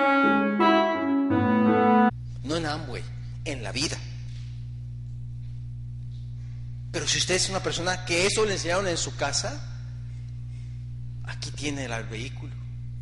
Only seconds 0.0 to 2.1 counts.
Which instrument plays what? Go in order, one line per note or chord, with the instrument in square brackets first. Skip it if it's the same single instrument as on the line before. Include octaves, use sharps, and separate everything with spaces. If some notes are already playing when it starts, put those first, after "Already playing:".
Already playing: [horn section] C#4 [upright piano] D#4
[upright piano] G#3
[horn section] E4 [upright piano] F#4
[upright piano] C#4
[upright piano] A2 [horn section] B3
[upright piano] A3